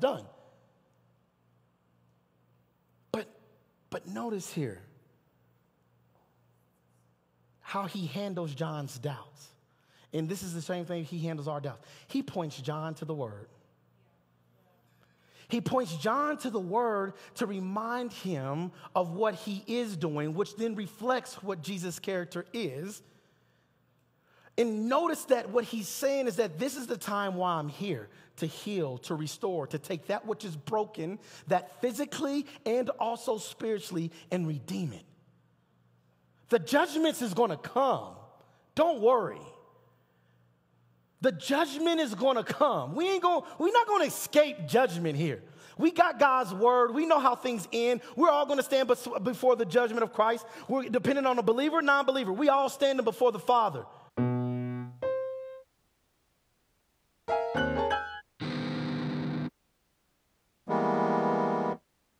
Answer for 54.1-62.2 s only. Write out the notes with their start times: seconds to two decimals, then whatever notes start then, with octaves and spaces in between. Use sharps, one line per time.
54.17 B2
55.02 C5
57.28 A#4 E5 F5 G#5
57.54 D#2 C4 C#5 F#6 F#7
57.75 G#4 A#4 C#5 A5
57.90 G#5 E6 G6 G#6 F#7
58.41 D3 D#3 G3 B3 C5
60.69 E3 G3 G#3 A#3 B3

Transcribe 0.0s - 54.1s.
done. But, but notice here how he handles John's doubts. And this is the same thing he handles our doubts. He points John to the word. He points John to the word to remind him of what he is doing, which then reflects what Jesus' character is. And notice that what he's saying is that this is the time why I'm here to heal, to restore, to take that which is broken, that physically and also spiritually, and redeem it. The judgments is gonna come. Don't worry. The judgment is gonna come. We ain't going we're not gonna escape judgment here. We got God's word. We know how things end. We're all going to stand before the judgment of Christ. We're dependent on a believer, non believer. We all standing before the Father.